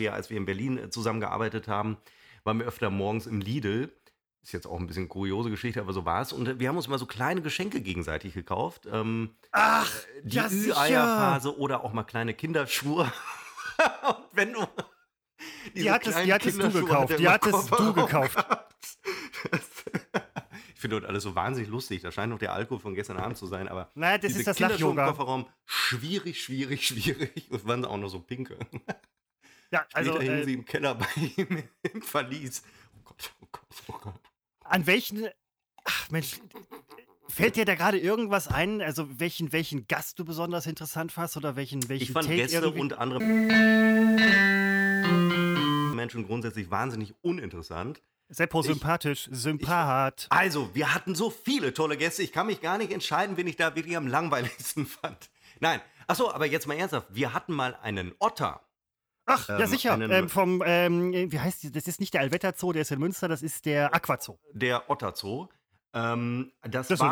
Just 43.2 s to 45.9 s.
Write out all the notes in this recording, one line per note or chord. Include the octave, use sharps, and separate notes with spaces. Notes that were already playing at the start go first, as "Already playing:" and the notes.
Already playing: A3
A3
A3
G3
F3
F3
D3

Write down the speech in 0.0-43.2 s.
wir, als wir in Berlin zusammengearbeitet haben, waren wir öfter morgens im Lidl. Ist jetzt auch ein bisschen kuriose Geschichte, aber so war es. Und wir haben uns immer so kleine Geschenke gegenseitig gekauft. Ähm, Ach, die ja. Ü-Eier-Phase oder auch mal kleine Kinderschuhe. Und wenn du. Die hattest, die hattest du gekauft. Die hattest du gekauft. Ich finde das alles so wahnsinnig lustig. Da scheint noch der Alkohol von gestern Abend zu sein, aber. Naja, das diese ist das im Lach-Yoga. Kofferraum, schwierig, schwierig, schwierig. Und waren auch noch so pinke. Ja, also, Später hingen äh, sie im Keller bei ihm im Verlies. Oh Gott, oh Gott, oh Gott. An welchen. Ach Mensch, fällt dir da gerade irgendwas ein? Also welchen, welchen Gast du besonders interessant fandst oder welchen, welchen Ich fand Take Gäste irgendwie? und andere